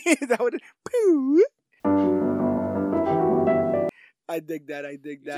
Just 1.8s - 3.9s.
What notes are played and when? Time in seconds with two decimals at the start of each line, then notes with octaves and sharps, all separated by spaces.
1.84 G2 D4
2.03 F#3
2.21 G1
2.39 G1
2.57 G1
2.75 G2
2.92 F#2 E4
3.06 E3 G4
3.20 F#4
3.29 G1 G4
3.47 G1 E5
3.73 D5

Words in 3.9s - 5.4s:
I dig that. I dig You that.